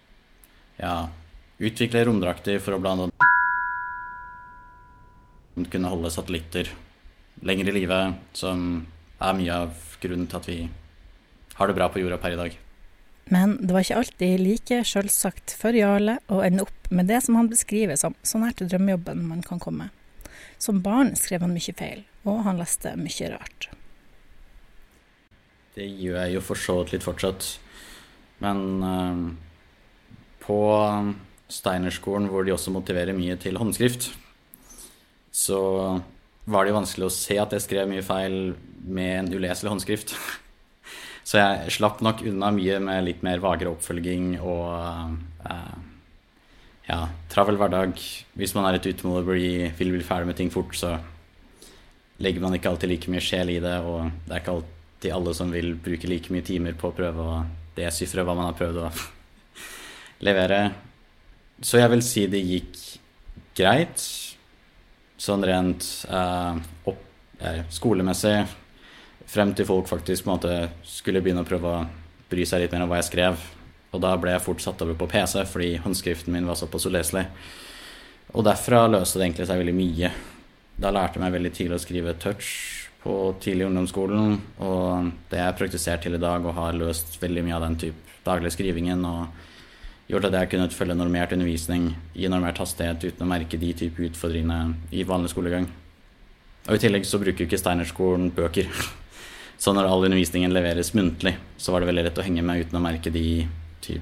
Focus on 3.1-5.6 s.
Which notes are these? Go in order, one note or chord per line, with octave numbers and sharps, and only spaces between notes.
B5 F6 F#6 G#6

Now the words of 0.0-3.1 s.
ja, utvikle romdrakter for å bl.a.